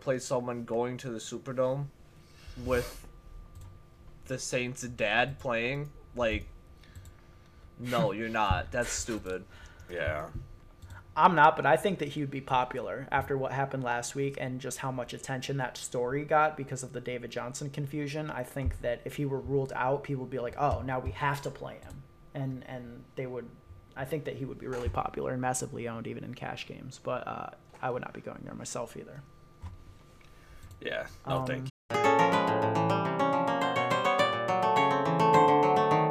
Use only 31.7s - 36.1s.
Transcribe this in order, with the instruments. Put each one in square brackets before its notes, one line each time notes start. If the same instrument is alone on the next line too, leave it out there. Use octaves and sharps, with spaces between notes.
[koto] A#2 G#4
C#4 A4
F3 A#4
G#3 B4
A2
A2
E3
G3
C3
C#4
F3
A#3
B2 C5
B2 C#5
G3 C5
B3 C#5
A#2 D5
A#2
F#3
A3
C#3 C#5
C4
E3
A3
D3 C5
D3
F#3
A3
D#3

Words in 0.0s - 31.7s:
play someone going to the Superdome with the Saints' dad playing? Like No, you're not. That's stupid. Yeah. I'm not, but I think that he would be popular after what happened last week and just how much attention that story got because of the David Johnson confusion. I think that if he were ruled out, people would be like, "Oh, now we have to play him," and and they would. I think that he would be really popular and massively owned even in cash games, but uh, I would not be going there myself either. Yeah. No, Um, thank